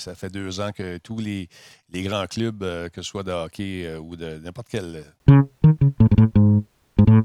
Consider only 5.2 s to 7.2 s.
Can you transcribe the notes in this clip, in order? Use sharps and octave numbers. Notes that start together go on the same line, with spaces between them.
C#3
D#3
C#3
A2
G#2
A2
G#2
G#2
A2